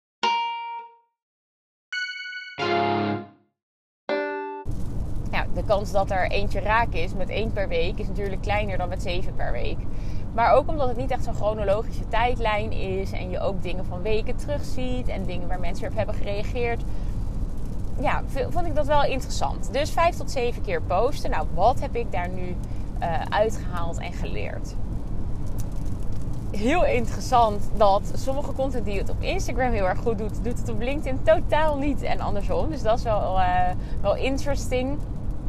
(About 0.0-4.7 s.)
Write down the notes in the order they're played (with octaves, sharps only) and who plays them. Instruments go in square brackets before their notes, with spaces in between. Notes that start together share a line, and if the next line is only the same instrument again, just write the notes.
[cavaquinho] A#4
[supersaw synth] F#6 C#7
[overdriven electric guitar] G#2 C#3 [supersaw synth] F4 F5
[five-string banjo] D4 [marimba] G4
[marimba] G4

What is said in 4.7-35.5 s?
Ja, de kans dat er eentje raak is met één per week is natuurlijk kleiner dan met zeven per week. Maar ook omdat het niet echt zo'n chronologische tijdlijn is. En je ook dingen van weken terugziet. En dingen waar mensen op hebben gereageerd. Ja, vond ik dat wel interessant. Dus vijf tot zeven keer posten. Nou, wat heb ik daar nu uh, uitgehaald en geleerd? Heel interessant dat sommige content die het op Instagram heel erg goed doet, doet het op LinkedIn totaal niet en andersom. Dus dat is wel, uh, wel interesting.